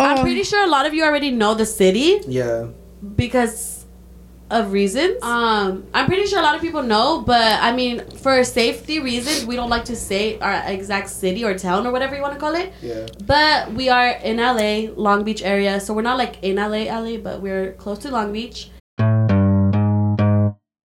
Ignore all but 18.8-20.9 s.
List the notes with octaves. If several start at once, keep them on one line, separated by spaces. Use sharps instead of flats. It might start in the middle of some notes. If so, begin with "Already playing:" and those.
A2
G2
G#2
G#2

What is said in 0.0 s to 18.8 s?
Oh. I'm pretty sure a lot of you already know the city Yeah. because of reasons. Um, I'm pretty sure a lot of people know, but I mean, for safety reasons, we don't like to say our exact city or town or whatever you want to call it. Yeah. But we are in LA, Long Beach area, so we're not like in LA, LA, but we're close to Long Beach.